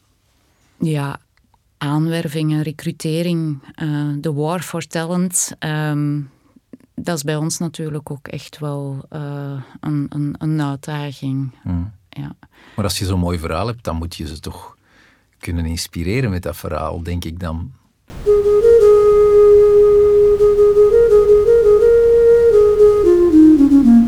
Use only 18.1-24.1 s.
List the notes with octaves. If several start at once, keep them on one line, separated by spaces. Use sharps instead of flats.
G#4
G#4
A#4
G#4
G#4
G#4
G#4
A#4
G#4
G#4
A#4
G#4
A#4
G#4
G#4
F4
D#4
C#4
C#4
A#3